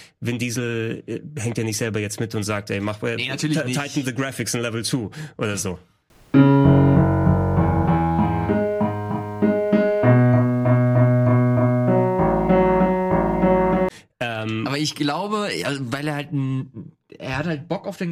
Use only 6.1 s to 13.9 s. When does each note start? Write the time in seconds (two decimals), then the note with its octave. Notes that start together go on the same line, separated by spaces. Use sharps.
6.34 C#3
6.64 F#1
6.96 F#1
7.26 F#1
7.57 E2
7.88 E2
8.19 G#2
8.49 G#3
8.81 G#2
9.11 G#2
9.42 G#3
9.73 G#3
10.03 B2
10.33 B2
10.65 B2
10.95 B2
11.26 B2
11.57 B2
11.87 F#3
12.19 A1
12.49 F#3
12.80 F#3
13.10 A1
13.42 F#3
13.72 F#3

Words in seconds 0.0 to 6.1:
Vin Diesel äh, hängt ja nicht selber jetzt mit und sagt, ey, mach äh, Nee, natürlich Ti- nicht. Tighten the Graphics in Level 2 oder so.